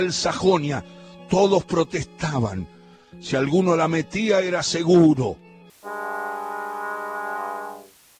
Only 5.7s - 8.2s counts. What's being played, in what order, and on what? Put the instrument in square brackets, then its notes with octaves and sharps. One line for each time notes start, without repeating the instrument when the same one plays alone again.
[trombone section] G2 G#3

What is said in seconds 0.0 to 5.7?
el Sajonia todos protestaban. Si alguno la metía era seguro.